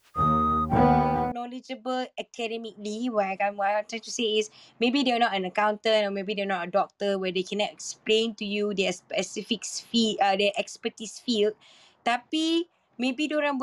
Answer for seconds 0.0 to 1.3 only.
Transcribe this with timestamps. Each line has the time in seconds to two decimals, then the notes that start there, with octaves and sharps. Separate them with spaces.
0.16 D#2 D#6
0.70 D#2 B3 G5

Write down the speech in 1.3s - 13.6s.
knowledgeable academically. What I, what I'm trying to say is maybe they're not an accountant or maybe they're not a doctor where they can explain to you their specific field uh, their expertise field. Tapi maybe orang